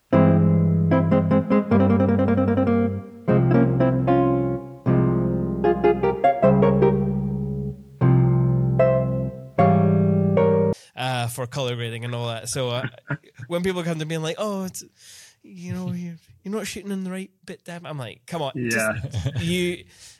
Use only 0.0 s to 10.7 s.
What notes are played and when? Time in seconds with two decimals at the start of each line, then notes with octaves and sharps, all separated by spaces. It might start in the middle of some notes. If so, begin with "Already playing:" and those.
0.13 G2 E3 G#3 C4 E4
0.91 C4 E4
1.11 G#3 C4
1.31 G#3 C4
1.50 G#3 C4
1.71 G2 G3 A#3
1.80 C4
1.90 A#3
2.00 C4
2.08 A#3
2.19 C4
2.28 A#3
2.37 C4
2.48 A#3
2.57 C4
2.67 A#3
3.28 C2 C3 F3 G#3 C4
3.51 E4
3.54 A#3 C#4
3.80 C4 E4
4.07 C#4 F4
4.86 C2 C3 F3 G#3
5.64 F4 G#4
5.84 F4 G#4
6.03 G4 A#4
6.24 C#5 F5
6.42 C#2 C#3 G3 C5 E5
6.62 A#4 C#5
6.82 G4 A#4
8.01 C2 C3 F3
8.79 C5 E5
9.58 G#2 E3 G3 C#5 F5
10.37 A#4 C#5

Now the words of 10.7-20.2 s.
uh, for color grading and all that. So uh, when people come to me and like, oh, it's you know, you're, you're not shooting in the right bit, damn, I'm like, come on, Yeah. just- you.